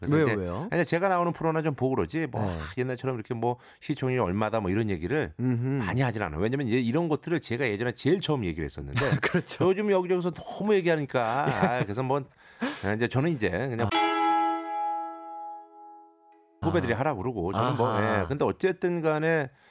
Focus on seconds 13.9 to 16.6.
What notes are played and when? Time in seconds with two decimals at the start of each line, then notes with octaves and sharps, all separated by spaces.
13.92 E4 G#4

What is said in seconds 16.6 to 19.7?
후배들이 하라고 그러고 저는 뭐, 아하. 뭐 예. 근데 어쨌든 간에